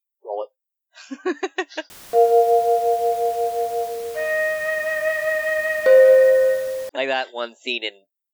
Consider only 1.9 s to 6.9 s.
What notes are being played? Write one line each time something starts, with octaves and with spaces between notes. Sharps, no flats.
A#4 F5
D#5
C5